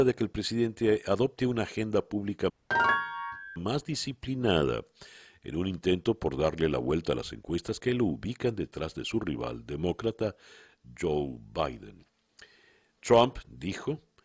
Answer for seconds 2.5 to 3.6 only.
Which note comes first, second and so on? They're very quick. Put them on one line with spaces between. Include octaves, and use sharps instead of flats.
G6 A#5 F6 C#6 G#6